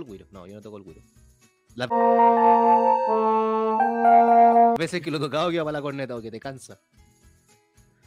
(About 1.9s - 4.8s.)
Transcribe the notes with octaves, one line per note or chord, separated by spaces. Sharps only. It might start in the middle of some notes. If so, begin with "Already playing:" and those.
Already playing: A#3 C5 A#5
A#5
A#5
A5
A3
A#3 G5
F5
F5
F5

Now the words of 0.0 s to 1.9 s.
güiro. No, yo no toco el güiro. Las